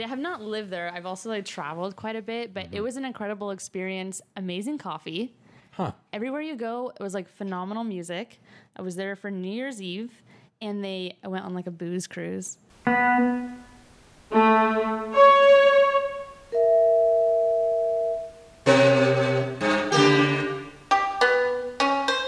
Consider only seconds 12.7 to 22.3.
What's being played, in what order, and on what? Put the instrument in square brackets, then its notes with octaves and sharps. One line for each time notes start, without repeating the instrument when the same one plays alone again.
[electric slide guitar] B3
[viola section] A3
C#5
[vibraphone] A#4 E5
[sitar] B2 A#4
G2
C#3 A#3 G4
[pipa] G4
B3
C#4
C5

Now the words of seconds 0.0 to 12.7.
I have not lived there. I've also like traveled quite a bit, but it mhm. was an incredible experience. Amazing coffee. Huh. Everywhere you go, it was like phenomenal music. I was there for New Year's Eve, and they I went on like a booze cruise.